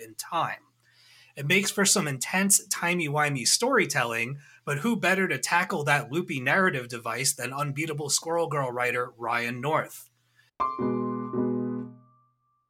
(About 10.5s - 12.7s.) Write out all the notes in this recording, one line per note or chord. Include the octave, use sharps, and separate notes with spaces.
C6 D6
B2 G#3 B3
B2 G#3 B3